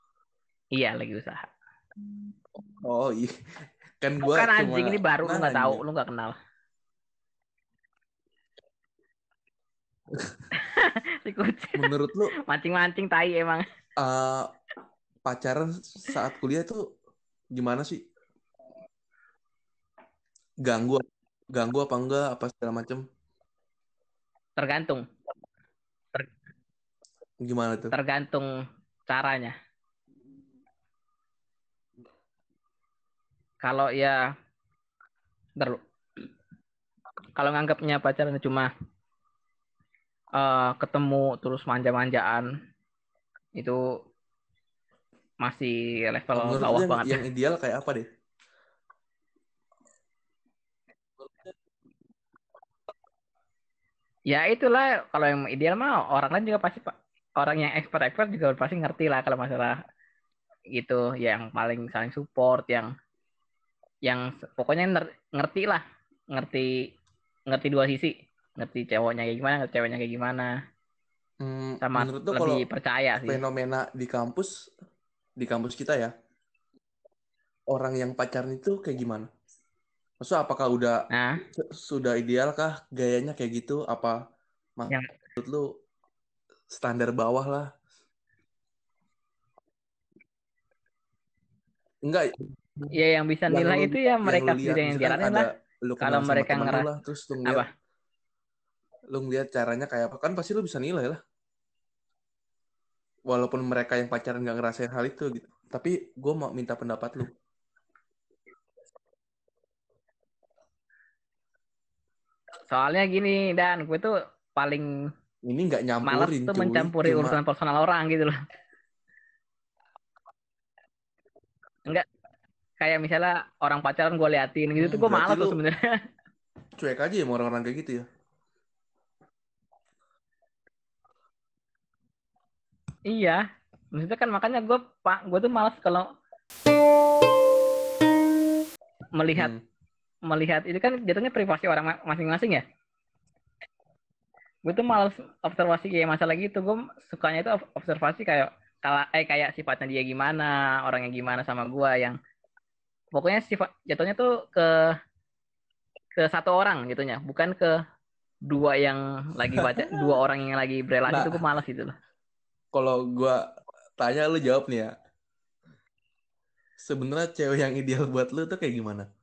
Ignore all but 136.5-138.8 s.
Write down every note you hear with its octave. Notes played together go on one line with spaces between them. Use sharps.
D4
C5
D#4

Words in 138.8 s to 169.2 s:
melihat Hmm. melihat itu kan jatuhnya privasi orang ma- masing-masing ya gue tuh males observasi kayak masalah gitu gue sukanya itu ob- observasi kayak kalau eh kayak sifatnya dia gimana orangnya gimana sama gue yang pokoknya sifat jatuhnya tuh ke ke satu orang gitunya bukan ke dua yang lagi baca dua orang yang lagi berelasi Nah. itu gue malas gitu loh Kalau gua tanya lu jawab nih ya. Sebenarnya cewek yang ideal buat lu tuh kayak gimana?